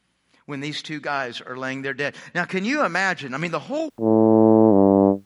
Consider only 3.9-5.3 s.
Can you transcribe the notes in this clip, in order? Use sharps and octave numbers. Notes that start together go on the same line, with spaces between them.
A2
G2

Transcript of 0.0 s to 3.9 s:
when these two guys are laying there dead. Now, can you imagine? I mean, the whole